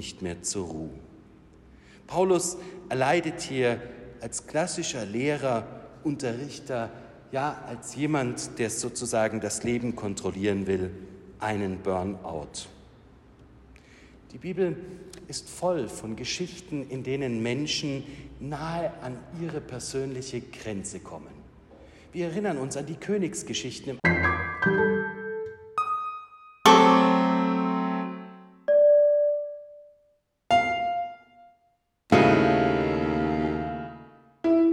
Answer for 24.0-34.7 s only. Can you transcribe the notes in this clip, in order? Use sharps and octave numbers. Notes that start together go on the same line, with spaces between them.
F2 F3 G6 B6 C7
D6 G#6 C7
G3 G6
A4
D#6
F#3 A3 C4 A4 C#6 D6
D5
F5
D#2 C#3 A3 E4 F#4 D#5 F5
E4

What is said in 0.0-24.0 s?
nicht mehr zur Ruhe. Paulus erleidet hier als klassischer Lehrer, Unterrichter, ja als jemand, der sozusagen das Leben kontrollieren will, einen Burnout. Die Bibel ist voll von Geschichten, in denen Menschen nahe an ihre persönliche Grenze kommen. Wir erinnern uns an die Königsgeschichten im